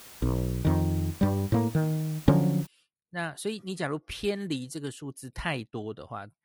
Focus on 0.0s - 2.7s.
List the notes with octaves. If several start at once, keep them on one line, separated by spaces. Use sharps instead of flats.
B1
F2 D#3
G2 G3
A2 A#3
D#3
D3 F3 F#3 C#4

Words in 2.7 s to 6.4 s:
那所以你假如偏离这个数字太多的话，